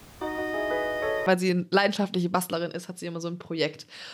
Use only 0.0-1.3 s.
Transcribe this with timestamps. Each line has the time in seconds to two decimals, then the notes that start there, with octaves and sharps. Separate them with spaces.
0.21 D#4 F#4 D#5
0.38 D#4 F#4
0.53 E4 G#4
0.70 G#4 B4
1.02 A4 C#5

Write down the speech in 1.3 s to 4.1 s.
weil sie eine leidenschaftliche Bastlerin ist, hat sie immer so ein Projekt.